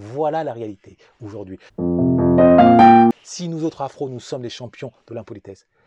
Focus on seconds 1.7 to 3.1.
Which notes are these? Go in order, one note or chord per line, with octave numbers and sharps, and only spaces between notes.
F2
C3
F2
C4 D#5
A#2 F5
A#2 G5